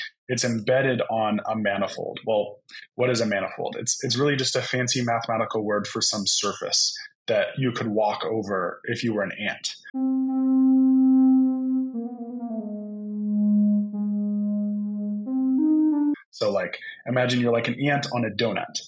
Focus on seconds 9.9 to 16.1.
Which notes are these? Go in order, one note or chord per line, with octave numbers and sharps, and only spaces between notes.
C4
C4
A#3
B3
A#3
B3
A#3
A3
G#3
G#3
C4
D#4
D4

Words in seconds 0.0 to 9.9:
it's embedded on a manifold. Well, what is a manifold? It's it's really just a fancy mathematical word for some surface that you could walk over if you were an ant.